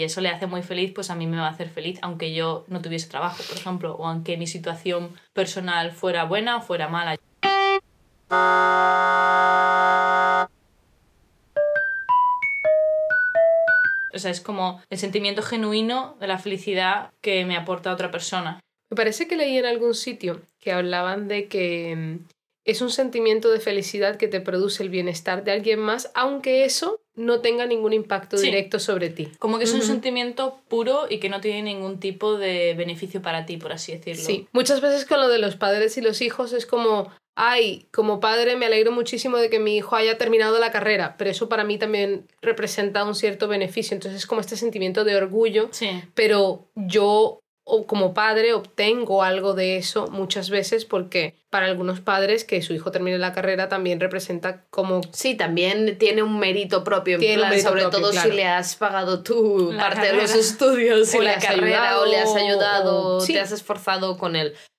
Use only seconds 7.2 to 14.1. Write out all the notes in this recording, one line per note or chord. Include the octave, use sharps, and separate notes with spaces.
G4
F#3 F#4 G#4 F5
D5
G6
B5
C#7
D#5
F#6
E5
F#6
G6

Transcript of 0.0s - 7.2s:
eso le hace muy feliz, pues a mí me va a hacer feliz, aunque yo no tuviese trabajo, por ejemplo, o aunque mi situación personal fuera buena o fuera mala.